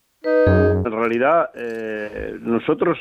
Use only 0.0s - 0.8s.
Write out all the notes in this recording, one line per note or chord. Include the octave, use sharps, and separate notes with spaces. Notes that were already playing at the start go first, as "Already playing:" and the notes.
D#4 B4
F#2 G#4